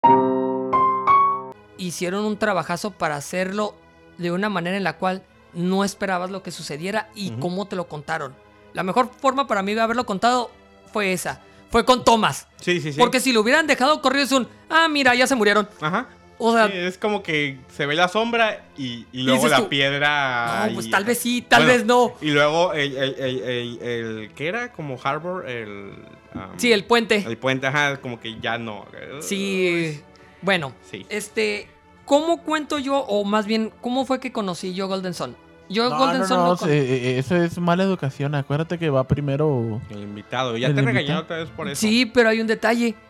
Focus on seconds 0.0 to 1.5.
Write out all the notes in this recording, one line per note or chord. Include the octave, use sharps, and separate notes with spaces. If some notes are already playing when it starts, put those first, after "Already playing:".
C3 G3 C4 A#5
C6
C#6